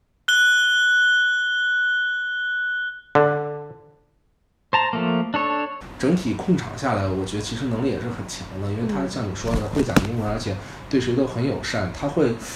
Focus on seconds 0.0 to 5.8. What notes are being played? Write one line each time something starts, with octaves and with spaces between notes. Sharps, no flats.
F#6 G7
D3
C5 A5 A#5
F3 A3 A#3
D4 A4 C#5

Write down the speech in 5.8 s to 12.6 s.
整体控场下来，我觉得其实能力也是很强的，因为他嗯像你说的会讲英文，而且对谁都很友善，他会